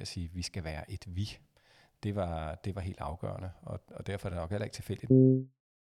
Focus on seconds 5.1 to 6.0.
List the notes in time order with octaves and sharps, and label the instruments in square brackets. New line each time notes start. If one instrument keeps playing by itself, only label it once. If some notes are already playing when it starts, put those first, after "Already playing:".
Already playing: [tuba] C3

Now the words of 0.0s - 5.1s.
at sige, at vi skal være et vi. Det var, det var helt afgørende, og, og derfor er det nok heller ikke tilfældigt,